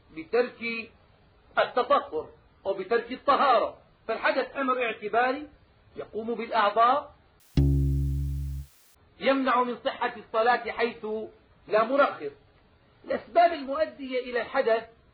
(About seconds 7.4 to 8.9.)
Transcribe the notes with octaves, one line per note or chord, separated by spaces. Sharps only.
C#2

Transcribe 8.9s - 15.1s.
يمنع من صحة الصلاة حيث لا مرخص. الأسباب المؤدية إلى الحدث